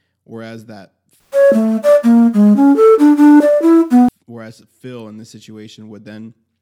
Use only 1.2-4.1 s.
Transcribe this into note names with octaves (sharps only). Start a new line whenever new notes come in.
C#5
A3
D5
A#3
G#3
C#4
A4
D4
D4
D5
E4
B3